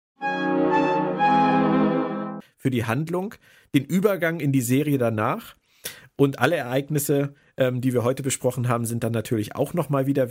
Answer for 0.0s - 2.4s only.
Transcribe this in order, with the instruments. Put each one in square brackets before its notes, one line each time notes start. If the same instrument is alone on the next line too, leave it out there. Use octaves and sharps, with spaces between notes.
[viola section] D#3 F#3 C#4 G#5
A5
E3 G#3 C4 G#5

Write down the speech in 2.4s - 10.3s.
für die Handlung, den Übergang in die Serie danach und alle Ereignisse, ähm, die wir heute besprochen haben, sind dann natürlich auch nochmal wieder